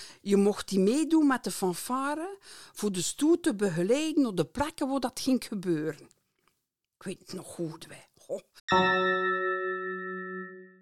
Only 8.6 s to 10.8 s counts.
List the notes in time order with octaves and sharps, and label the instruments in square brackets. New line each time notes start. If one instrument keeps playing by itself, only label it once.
[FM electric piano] F#3 E6 A6 A#6